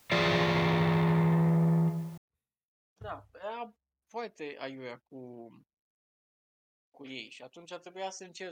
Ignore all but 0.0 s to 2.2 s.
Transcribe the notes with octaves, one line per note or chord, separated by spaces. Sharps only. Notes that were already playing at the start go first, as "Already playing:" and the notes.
E3 F4 G#4 D5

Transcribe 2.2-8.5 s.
da, era foarte aiurea cu, cu ei și atunci trebuia să încerc